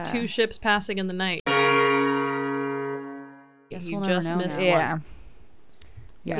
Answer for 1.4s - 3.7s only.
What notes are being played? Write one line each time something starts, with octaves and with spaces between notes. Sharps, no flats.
C#3 A#4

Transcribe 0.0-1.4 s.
two ships passing in the night.